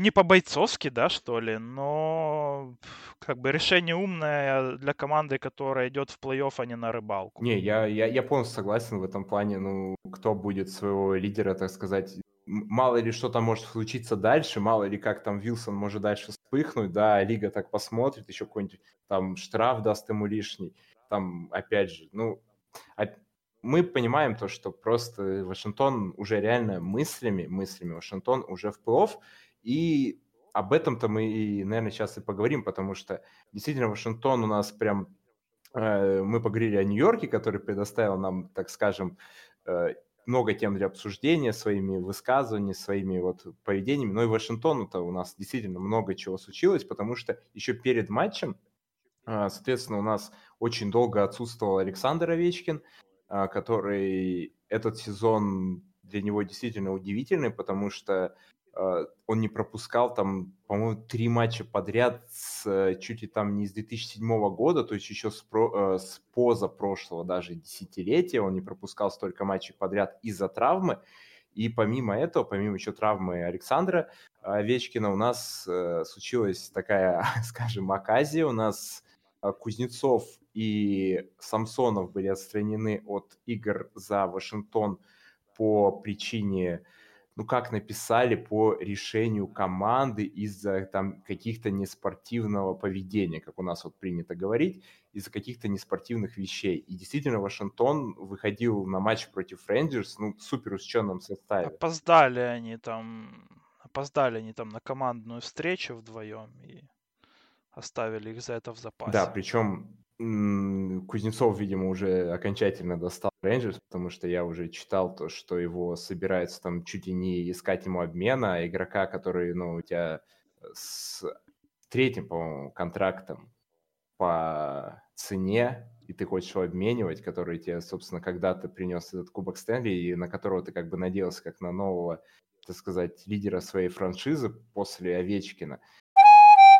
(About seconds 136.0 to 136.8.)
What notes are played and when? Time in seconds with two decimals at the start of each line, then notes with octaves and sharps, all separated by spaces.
136.17 G5
136.23 G#5
136.56 G5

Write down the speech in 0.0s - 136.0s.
не по-бойцовски, да, что ли, но как бы решение умное для команды, которая идет в плей-офф, а не на рыбалку. Не, я, я, я полностью согласен в этом плане. Ну, кто будет своего лидера, так сказать, мало ли что там может случиться дальше, мало ли как там Вилсон может дальше вспыхнуть, да, лига так посмотрит, еще какой-нибудь там штраф даст ему лишний, там, опять же, ну, мы понимаем то, что просто Вашингтон уже реально мыслями, мыслями Вашингтон уже в плов, и об этом-то мы, и, наверное, сейчас и поговорим, потому что действительно Вашингтон у нас прям... Э, мы поговорили о Нью-Йорке, который предоставил нам, так скажем, э, много тем для обсуждения своими высказываниями, своими вот поведениями. Но и Вашингтону-то у нас действительно много чего случилось, потому что еще перед матчем, а, соответственно, у нас очень долго отсутствовал Александр Овечкин, а, который этот сезон для него действительно удивительный, потому что он не пропускал там, по-моему, три матча подряд с, э, чуть ли там не с 2007 года, то есть еще с, про, э, с поза прошлого даже десятилетия он не пропускал столько матчей подряд из-за травмы. И помимо этого, помимо еще травмы Александра Овечкина, у нас э, случилась такая, скажем, оказия. У нас э, Кузнецов и Самсонов были отстранены от игр за Вашингтон по причине ну, как написали, по решению команды из-за там каких-то неспортивного поведения, как у нас вот принято говорить, из-за каких-то неспортивных вещей. И действительно, Вашингтон выходил на матч против Рейнджерс, ну, супер усеченном составе. Опоздали они там, опоздали они там на командную встречу вдвоем и оставили их за это в запасе. Да, причем Кузнецов, видимо, уже окончательно достал Рейнджерс, потому что я уже читал то, что его собираются там чуть ли не искать ему обмена, игрока, который, ну, у тебя с третьим, по-моему, контрактом по цене, и ты хочешь его обменивать, который тебе, собственно, когда-то принес этот Кубок Стэнли, и на которого ты как бы надеялся как на нового, так сказать, лидера своей франшизы после Овечкина.